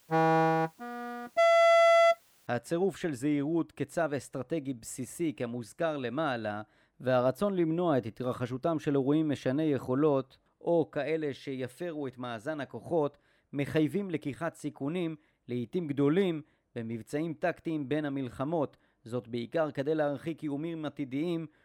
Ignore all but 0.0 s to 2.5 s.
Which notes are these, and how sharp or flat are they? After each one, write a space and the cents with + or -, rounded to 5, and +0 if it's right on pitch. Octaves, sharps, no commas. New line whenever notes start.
E3 -35
B3 -45
E5 +35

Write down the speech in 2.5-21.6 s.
הצירוף של זהירות כצו אסטרטגי בסיסי כמוזכר למעלה והרצון למנוע את התרחשותם של אירועים משני יכולות או כאלה שיפרו את מאזן הכוחות מחייבים לקיחת סיכונים לעיתים גדולים במבצעים טקטיים בין המלחמות זאת בעיקר כדי להרחיק איומים עתידיים